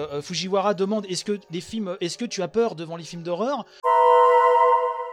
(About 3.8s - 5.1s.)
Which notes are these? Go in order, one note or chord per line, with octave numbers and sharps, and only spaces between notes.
B4 E5 A#5 C6